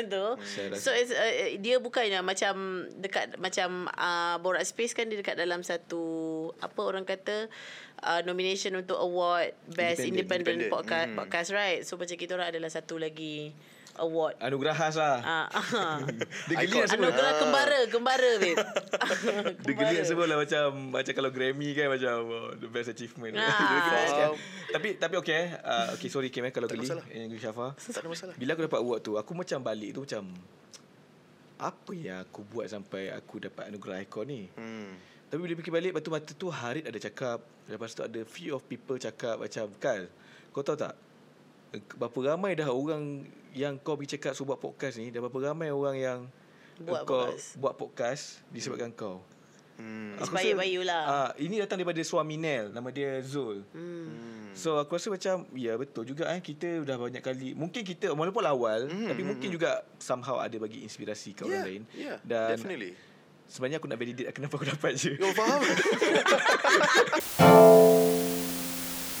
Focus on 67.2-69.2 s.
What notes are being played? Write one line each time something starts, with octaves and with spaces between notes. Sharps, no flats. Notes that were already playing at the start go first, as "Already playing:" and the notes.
F3 C4 E4 A4 D5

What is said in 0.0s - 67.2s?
tu. Rasa- So it's, uh, dia bukannya macam dekat macam uh, Borak Space kan dia dekat dalam satu apa orang kata uh, nomination untuk award best Independent. independent, Independent. podcast Mhm. podcast right. So macam kita orang adalah satu lagi award. Anugerah khas lah. Ah, Dia geli nak sebut. Anugerah kembara, kembara babe. Dia geli nak sebut lah macam macam kalau Grammy kan macam oh, the best achievement. Ah. Tapi tapi okey eh. Uh, okay sorry Kim eh kalau geli. Yang Syafa. Tak ada masalah Bila aku dapat award tu aku macam balik tu macam apa yang aku buat sampai aku dapat anugerah ikon ni. hmm. Tapi bila fikir balik Lepas tu mata tu Harid ada cakap Lepas tu ada few of people cakap Macam Kal Kau tahu tak Berapa ramai dah orang Yang kau pergi cakap Suruh buat podcast ni Dah berapa ramai orang yang Buat kau podcast. Buat podcast Disebabkan kau Hmm. Aku Inspired rasa- by you lah. ah, Ini datang daripada suami Nel Nama dia Zul Hmm. So aku rasa macam Ya betul juga eh Kita dah banyak kali Mungkin kita Walaupun awal Hmm, Tapi hmm, mungkin hmm. juga Somehow ada bagi inspirasi ke orang Yeah, lain yeah, Dan definitely. Sebenarnya aku nak validate Kenapa aku dapat je Kau faham?